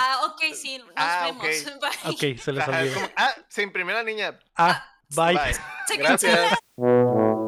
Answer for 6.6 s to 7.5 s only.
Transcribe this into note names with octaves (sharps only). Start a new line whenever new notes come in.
B2
A2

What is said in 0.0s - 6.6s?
Ah, ok, sí, nos Ah, vemos. ok. Bye. Ok, se les como, ah, se imprimió la niña. Ah, bye. Bye. Se Gracias.